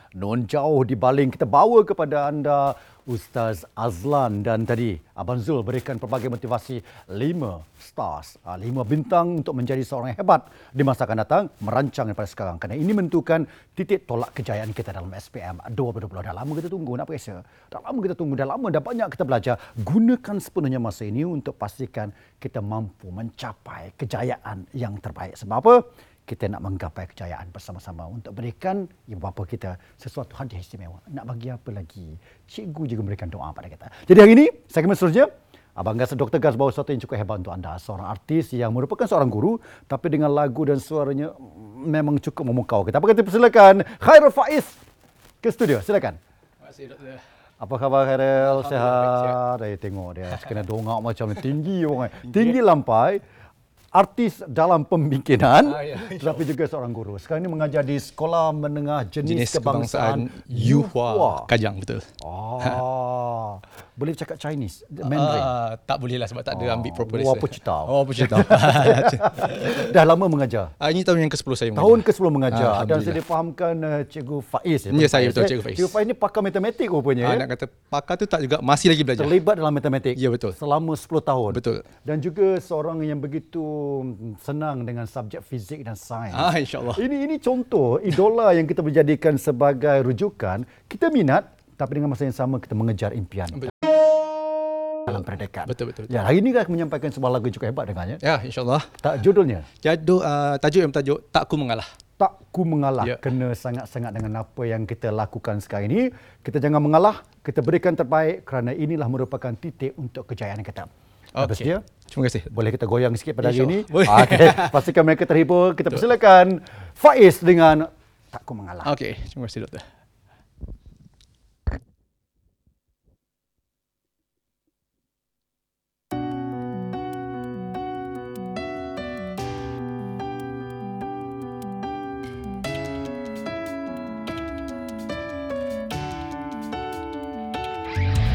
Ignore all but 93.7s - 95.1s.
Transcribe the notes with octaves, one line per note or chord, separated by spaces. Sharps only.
D#4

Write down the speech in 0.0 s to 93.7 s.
Non jauh di baling kita bawa kepada anda Ustaz Azlan dan tadi Abang Zul berikan pelbagai motivasi 5 stars, 5 bintang untuk menjadi seorang hebat di masa akan datang, merancang daripada sekarang. Kerana ini menentukan titik tolak kejayaan kita dalam SPM 2020. Dah lama kita tunggu, nak periksa. Dah lama kita tunggu, dah lama, dah banyak kita belajar. Gunakan sepenuhnya masa ini untuk pastikan kita mampu mencapai kejayaan yang terbaik. Sebab apa? Kita nak menggapai kejayaan bersama-sama untuk berikan ibu bapa kita sesuatu hadiah istimewa. Nak bagi apa lagi? Cikgu juga memberikan doa pada kita. Jadi hari ini, segmen seterusnya, Abang Gas, Dr. Gas bawa sesuatu yang cukup hebat untuk anda. Seorang artis yang merupakan seorang guru, tapi dengan lagu dan suaranya memang cukup memukau kita. Apa kata persilakan Khairul Faiz ke studio. Silakan. Terima kasih doktor. Apa khabar Khairul? Sehat? Saya tengok dia kena dongak macam tinggi orang. Tinggi lampai. Artis dalam pembikinan Ah, ya, tetapi juga seorang guru. Sekarang ini mengajar di Sekolah Menengah Jenis, Jenis kebangsaan Yuhua Kajang betul. Ah, boleh cakap Chinese, Mandarin. Uh, tak boleh lah sebab tak ada ambil proper lesson. apa citau. Oh, apa citau. Dah lama mengajar. Ah, ini tahun yang ke-10 saya mengajar. Tahun ke-10 mengajar dan Alhamdulillah. saya difahamkan uh, Cikgu Faiz. Ya, saya betul, eh? Cikgu Faiz. Cikgu Faiz ni pakar matematik rupanya. Ah, ya? nak kata pakar tu tak juga masih lagi belajar. terlibat dalam matematik Ya, betul. selama 10 tahun. Betul. Dan juga seorang yang begitu senang dengan subjek fizik dan sains. Ah, insyaAllah. Ini ini contoh idola yang kita menjadikan sebagai rujukan. Kita minat tapi dengan masa yang sama kita mengejar impian Betul.